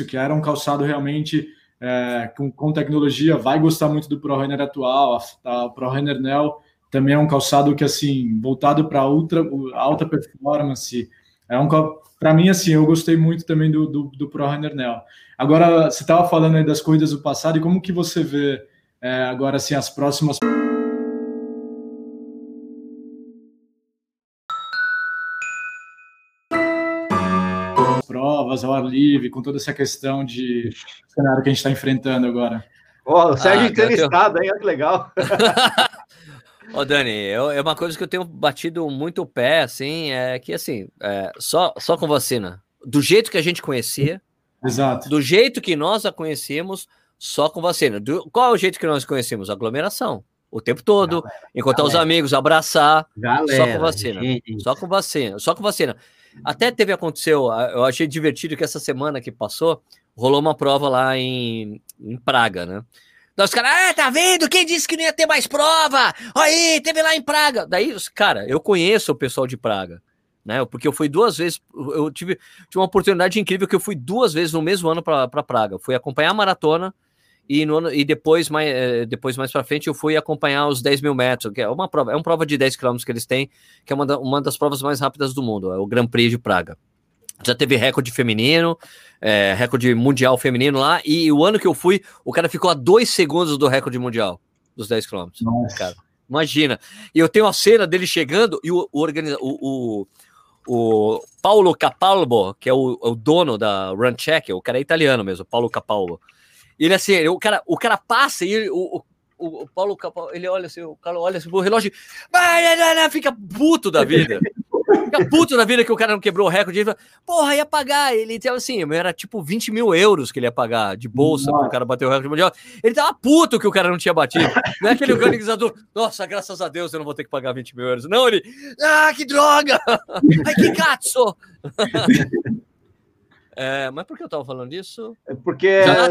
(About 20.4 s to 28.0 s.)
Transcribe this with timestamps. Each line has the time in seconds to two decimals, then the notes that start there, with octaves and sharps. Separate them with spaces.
20.42 A#3 B3 D4 A4
24.50 E6
24.73 F#6
25.42 D#7
26.51 E4 E6 B6
27.10 F#2 D6
27.76 C3 B3 B5